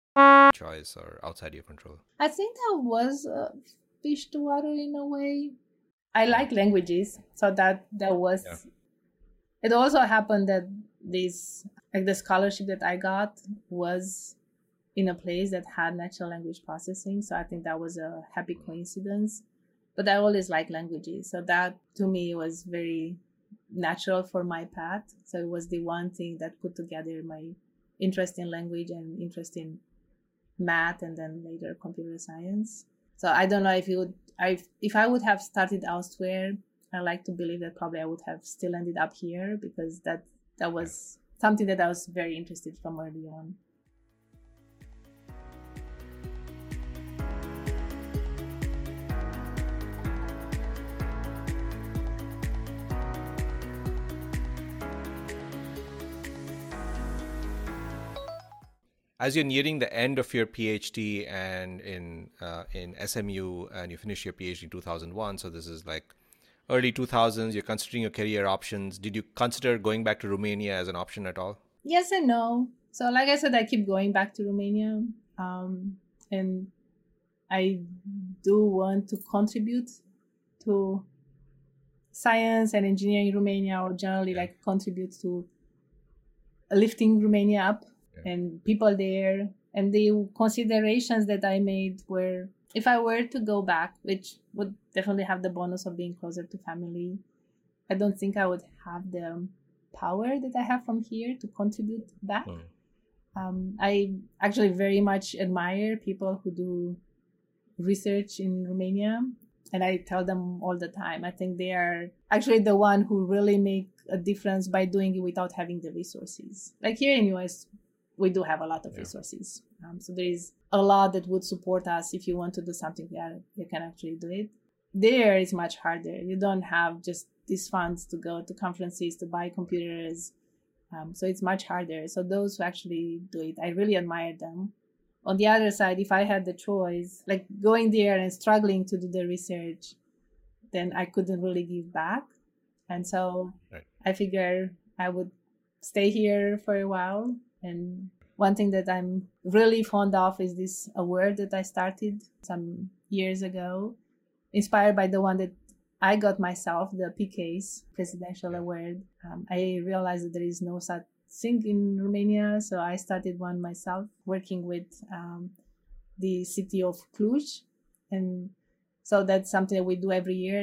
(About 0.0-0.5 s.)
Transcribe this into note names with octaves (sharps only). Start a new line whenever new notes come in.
C#4